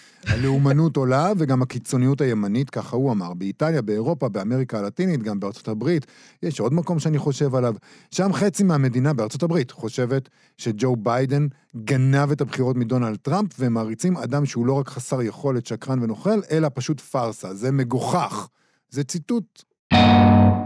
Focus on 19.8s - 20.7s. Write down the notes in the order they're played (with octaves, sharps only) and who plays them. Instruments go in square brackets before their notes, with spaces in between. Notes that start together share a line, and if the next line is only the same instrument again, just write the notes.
[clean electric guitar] G2 A#3 D#5 F#5